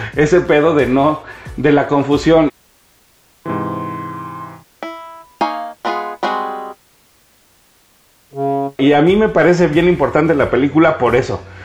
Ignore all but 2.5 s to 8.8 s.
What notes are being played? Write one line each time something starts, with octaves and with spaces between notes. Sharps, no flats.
G#2 C3 E3 C6
E4
A#3 D#4 C#5 F5 G#5
G#3 B3 D4 F4 G#4
G3 G#3 C4 F#4 G#4
C#3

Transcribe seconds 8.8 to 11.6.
Y a mí me parece bien importante la película por eso.